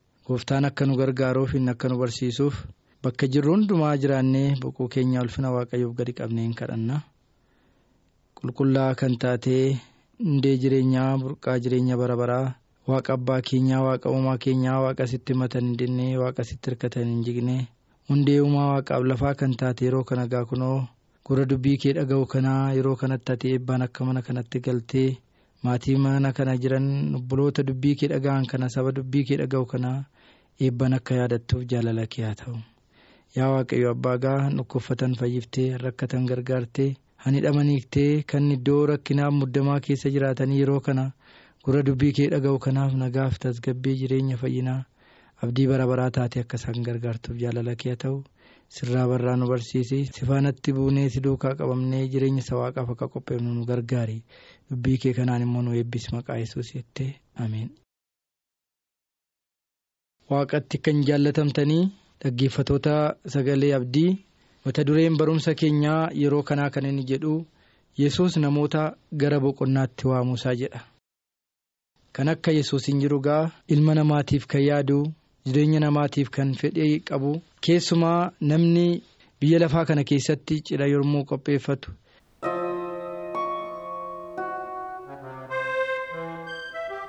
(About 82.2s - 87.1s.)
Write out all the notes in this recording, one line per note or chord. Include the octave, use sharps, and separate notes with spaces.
F3 D#5 E5
C#6
F#4
C#3
C3
C5
E3
G6
E5
G4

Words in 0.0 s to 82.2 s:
gooftaan akka nu gargaaruuf hin akka nu barsiisuuf bakka jirru hundumaa jiraannee boqoo keenya ulfina waaqayyoof gadi qabnee hin kadhanna qulqullaa kan taatee hundee jireenyaa burqaa jireenya bara baraa. waaqa abbaa keenyaa waaqa uumaa keenyaa waaqa sitti matan hin dinnee waaqa sitti hirkatan hin jigne hundee uumaa waaqaaf lafaa kan taate yeroo kana gaa kunoo gurra dubbii kee dhaga'u kanaa yeroo kanatti ati eebbaan akka mana kanatti galtee maatii mana kana jiran obboloota dubbii kee dhaga'an kana saba dubbii kee dhaga'u kanaa eebbaan akka yaadattuuf jaalala kee haa ta'u. Yaa waaqayyo abbaa gaa dhukkubfatan fayyiftee rakkatan gargaartee hanidhamaniiftee kan iddoo rakkinaaf muddamaa keessa jiraatanii yeroo kana gurra dubbii kee dhaga'u kanaaf nagaaf tasgabbii jireenya fayyinaa abdii bara baraa taate akka isaan gargaartuuf jaalala kee haa ta'u sirraa barraa nu barsiisi sifaanatti buunee si duukaa qabamnee jireenya isa waaqaaf akka qopheefnu nu gargaari dubbii kee kanaan immoo nu eebbisi maqaa yesuus jettee ameen. waaqatti kan jaallatamtanii dhaggeeffatoota sagalee abdii mata dureen barumsa keenyaa yeroo kanaa kan inni jedhu yesus namoota gara boqonnaatti waamuusaa jedha. kan akka yesus hin jiru gaa ilma namaatiif kan yaadu jireenya namaatiif kan fedhii qabu keessumaa namni biyya lafaa kana keessatti cidha yommuu qopheeffatu